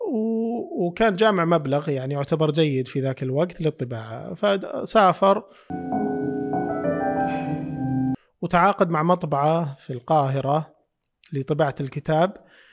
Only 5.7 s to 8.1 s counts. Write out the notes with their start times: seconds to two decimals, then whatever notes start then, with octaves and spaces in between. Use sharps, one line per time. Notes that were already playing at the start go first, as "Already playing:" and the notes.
Already playing: F2 D3 F3 F#5
5.92 G#3 F#5
6.22 D3
6.53 F3 F#5
6.69 E5
6.84 F2 D5
7.00 G5
7.15 D#3 G5
7.46 D2
7.77 C3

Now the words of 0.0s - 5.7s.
وكان جامع مبلغ يعني يعتبر جيد في ذاك الوقت للطباعة. فسافر